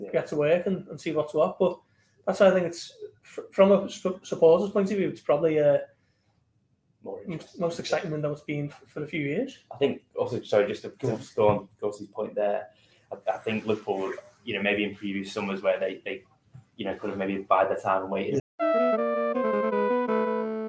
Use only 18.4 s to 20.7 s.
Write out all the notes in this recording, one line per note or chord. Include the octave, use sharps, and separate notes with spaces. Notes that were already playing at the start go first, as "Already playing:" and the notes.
D#4 E5
A#3
B3
A3
A#3 D5
A#3
B3 C5
A3
G#3
A3
G#3 B4
B3
A3 B4
A3